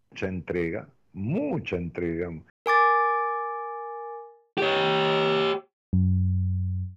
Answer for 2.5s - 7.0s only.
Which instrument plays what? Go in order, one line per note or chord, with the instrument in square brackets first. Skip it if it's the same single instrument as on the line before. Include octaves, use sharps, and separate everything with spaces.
[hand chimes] A#4 G#5 D6 A6
[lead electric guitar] G4 C#5
[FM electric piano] F#2